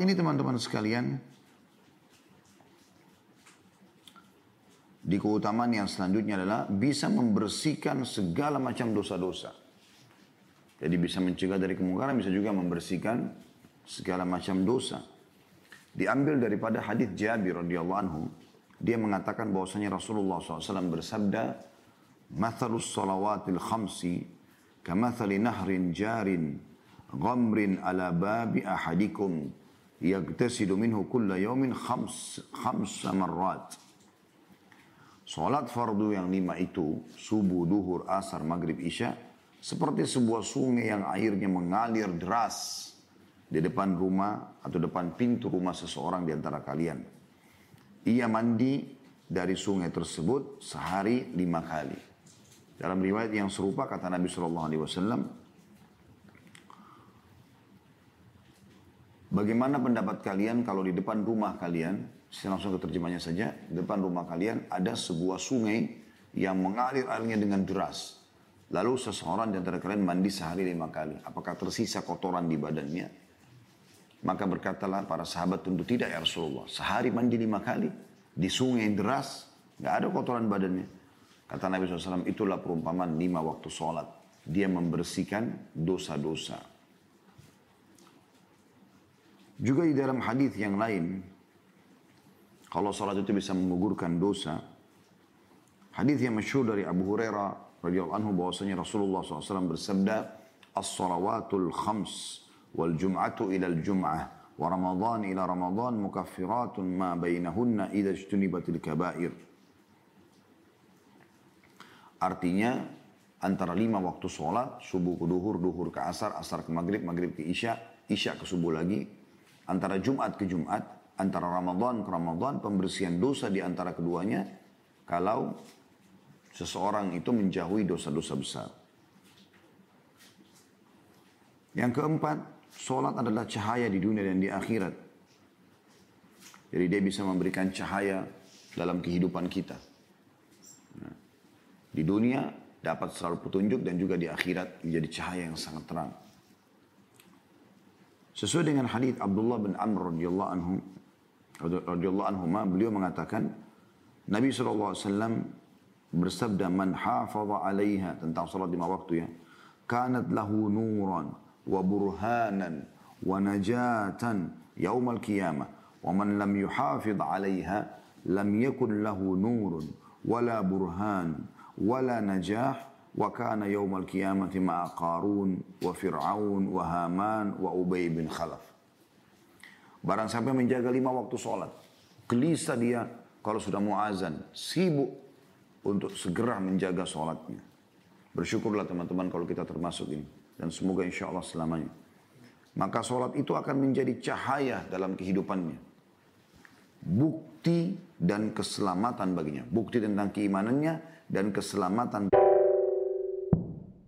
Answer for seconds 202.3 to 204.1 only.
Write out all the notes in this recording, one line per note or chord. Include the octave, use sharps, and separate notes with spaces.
F#4 G4 B4 C5 D5 D#5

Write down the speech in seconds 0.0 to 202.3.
ini teman-teman sekalian, di keutamaan yang selanjutnya adalah bisa membersihkan segala macam dosa-dosa. Jadi bisa mencegah dari kemungkaran, bisa juga membersihkan segala macam dosa. Diambil daripada hadis Jabir radhiyallahu anhu, dia mengatakan bahwasanya Rasulullah SAW bersabda, "Mathalus salawatil khamsi kamathali nahrin jarin ghamrin ala babi ahadikum yagtasidu minhu kulla yawmin khams khamsa marrat." Salat fardu yang lima itu, subuh, duhur, asar, maghrib, isya, seperti sebuah sungai yang airnya mengalir deras di depan rumah atau depan pintu rumah seseorang di antara kalian. Ia mandi dari sungai tersebut sehari lima kali. Dalam riwayat yang serupa kata Nabi Shallallahu Alaihi Wasallam, Bagaimana pendapat kalian kalau di depan rumah kalian saya langsung ke terjemahnya saja. Depan rumah kalian ada sebuah sungai yang mengalir airnya dengan deras. Lalu seseorang di antara kalian mandi sehari lima kali. Apakah tersisa kotoran di badannya? Maka berkatalah para sahabat tentu tidak ya Rasulullah. Sehari mandi lima kali. Di sungai deras. Gak ada kotoran badannya. Kata Nabi SAW itulah perumpamaan lima waktu sholat. Dia membersihkan dosa-dosa. Juga di dalam hadis yang lain kalau salat itu bisa menggugurkan dosa. Hadis yang masyhur dari Abu Hurairah radhiyallahu anhu bahwasanya Rasulullah SAW bersabda, "As-salawatul khams wal jum'atu ila al-jum'ah wa Ramadan ila Ramadan mukaffiratun ma bainahunna idza ijtunibatil kaba'ir." Artinya antara lima waktu sholat, subuh ke duhur, duhur ke asar, asar ke maghrib, maghrib ke isya, isya ke subuh lagi, antara Jumat ke Jumat, antara Ramadan ke Ramadan, pembersihan dosa di antara keduanya, kalau seseorang itu menjauhi dosa-dosa besar. Yang keempat, sholat adalah cahaya di dunia dan di akhirat. Jadi dia bisa memberikan cahaya dalam kehidupan kita. Nah, di dunia dapat selalu petunjuk dan juga di akhirat menjadi cahaya yang sangat terang. Sesuai dengan hadis Abdullah bin Amr radhiyallahu anhu radhiyallahu anhu beliau mengatakan Nabi SAW bersabda man hafaza alaiha tentang salat lima waktu ya kanat lahu nuran wa burhanan wa najatan yaumal qiyamah wa man lam yuhafid alaiha lam yakun lahu nurun wala burhan wala najah wa kana yaumal qiyamati ma'a qarun wa fir'aun wa haman Barang sampai menjaga lima waktu sholat. Gelisah dia kalau sudah mau azan. Sibuk untuk segera menjaga sholatnya. Bersyukurlah teman-teman kalau kita termasuk ini. Dan semoga insya Allah selamanya. Maka sholat itu akan menjadi cahaya dalam kehidupannya. Bukti dan keselamatan baginya. Bukti tentang keimanannya dan keselamatan